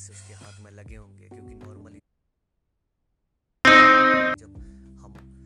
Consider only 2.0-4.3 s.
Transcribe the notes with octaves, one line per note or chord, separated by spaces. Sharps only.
C4 D#4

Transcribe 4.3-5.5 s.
जब हम